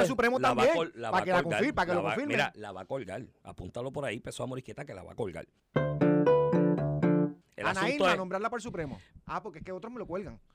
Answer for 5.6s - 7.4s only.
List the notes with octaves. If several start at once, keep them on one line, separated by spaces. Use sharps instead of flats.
D2 C5
D3 F3
D2 B4
D3 F3
D2
D3 F3